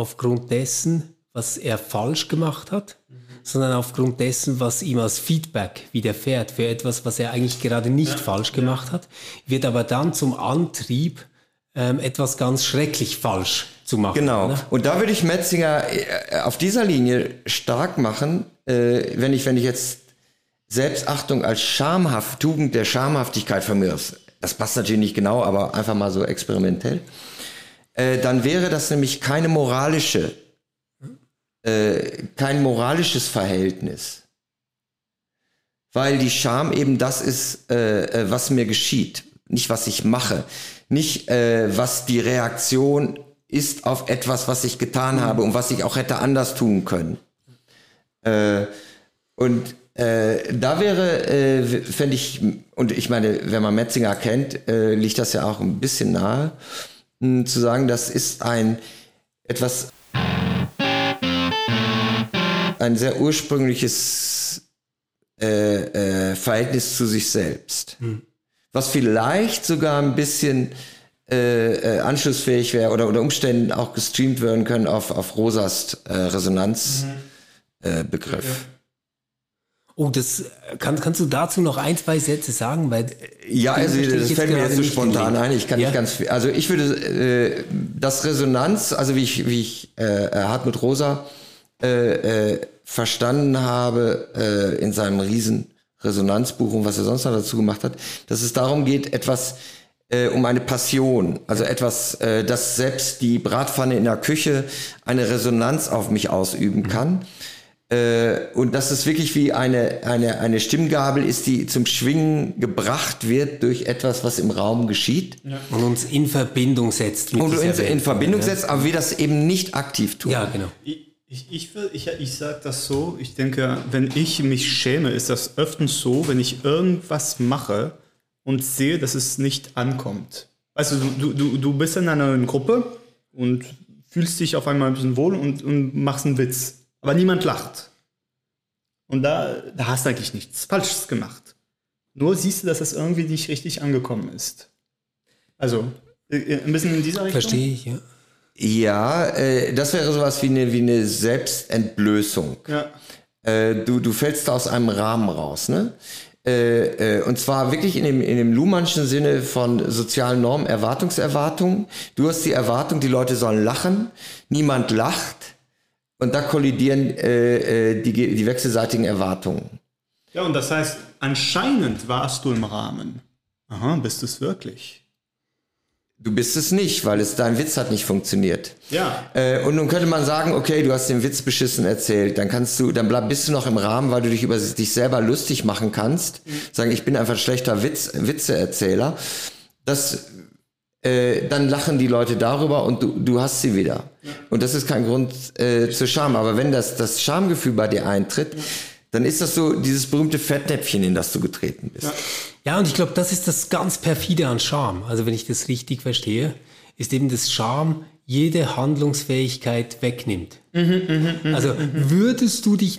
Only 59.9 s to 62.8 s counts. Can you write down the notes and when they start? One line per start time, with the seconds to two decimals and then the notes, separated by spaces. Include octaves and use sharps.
60.15 C2 F2
60.80 C#4 G4
61.23 F2 C4
61.51 A4
61.68 A#2 A3
62.34 F3 G3